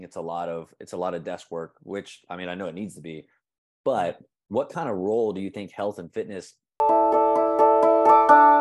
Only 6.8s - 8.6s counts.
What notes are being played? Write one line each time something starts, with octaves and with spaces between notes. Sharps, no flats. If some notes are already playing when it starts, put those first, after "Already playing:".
Already playing: A4 D5
E4
A4 D5
E4
A4 D5
E4
A4 D5
D4